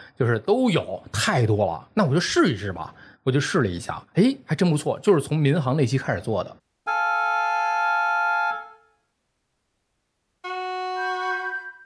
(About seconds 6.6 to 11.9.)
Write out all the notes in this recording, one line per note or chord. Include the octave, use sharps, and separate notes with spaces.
A4 F5 G#5
F#4
B5 G6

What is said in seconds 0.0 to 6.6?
就是都有，太多了。那我就试一试吧。我就试了一下，哎，还真不错，就是从民航那期开始做的。